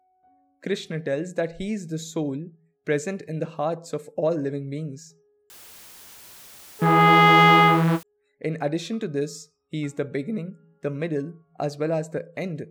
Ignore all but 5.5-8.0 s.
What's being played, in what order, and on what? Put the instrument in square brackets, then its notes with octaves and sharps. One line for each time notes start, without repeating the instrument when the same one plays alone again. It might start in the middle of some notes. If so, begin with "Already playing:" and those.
[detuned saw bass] E3 [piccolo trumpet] G#4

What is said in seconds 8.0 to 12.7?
In addition to this, he is the beginning, the middle, as well as the end